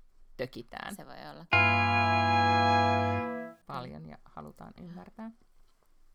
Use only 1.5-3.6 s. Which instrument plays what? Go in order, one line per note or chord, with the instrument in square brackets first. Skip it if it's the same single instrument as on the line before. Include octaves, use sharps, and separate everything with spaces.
[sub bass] G2 [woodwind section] E3 A#3 E4 [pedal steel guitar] F4 [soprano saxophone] G#5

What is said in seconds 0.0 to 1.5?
tökitään se voi olla.